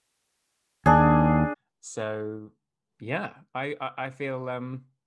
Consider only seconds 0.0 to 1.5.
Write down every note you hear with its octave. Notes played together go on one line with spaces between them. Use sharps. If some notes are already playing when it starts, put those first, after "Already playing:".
D#2 D4 G#4